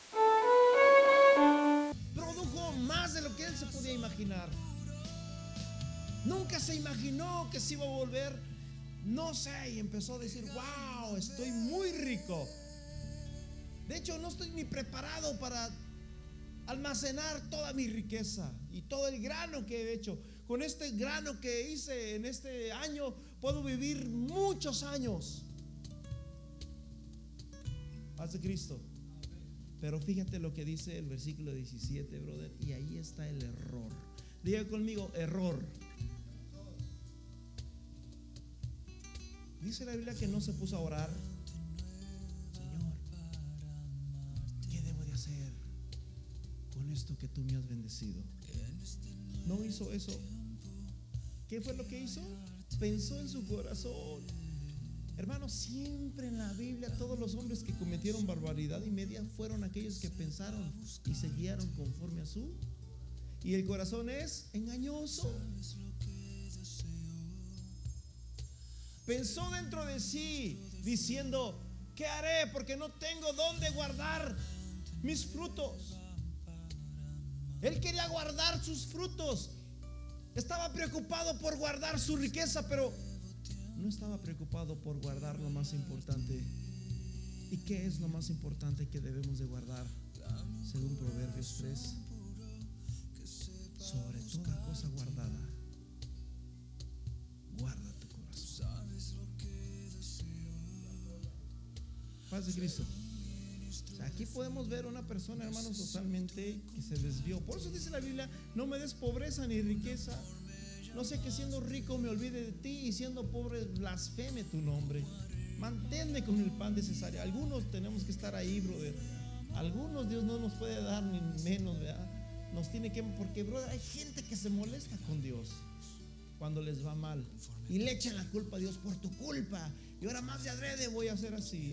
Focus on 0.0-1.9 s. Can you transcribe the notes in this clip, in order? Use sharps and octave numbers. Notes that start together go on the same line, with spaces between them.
A4
B4
C#5
C#5
D4